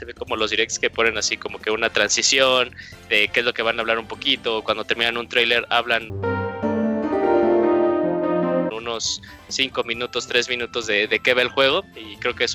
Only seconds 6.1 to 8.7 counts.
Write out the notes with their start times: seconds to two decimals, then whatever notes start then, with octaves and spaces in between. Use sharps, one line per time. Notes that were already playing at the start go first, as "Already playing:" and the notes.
Already playing: G2
6.23 C4 A#4
6.44 A#4
6.63 A3 D4
6.83 A3
7.02 D4 D#4
7.12 G4
7.23 F4 A#4
7.34 D4
7.43 A3 C4
7.63 D#4
7.83 D#4
8.03 F3
8.22 D4 D#4
8.43 C4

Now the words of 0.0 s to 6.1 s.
se ve como los directs que ponen así como que una transición de qué es lo que van a hablar un poquito, cuando terminan un trailer hablan